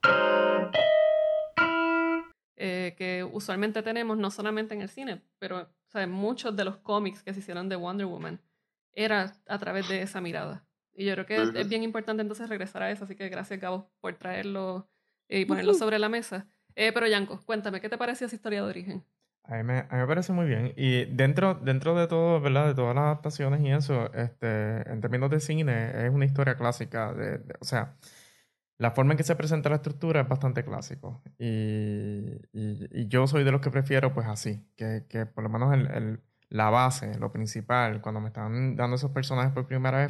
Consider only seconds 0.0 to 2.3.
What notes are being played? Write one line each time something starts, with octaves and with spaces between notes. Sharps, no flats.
F#3 G#3 D#4 C5 F6
D#5 E5
E4 F6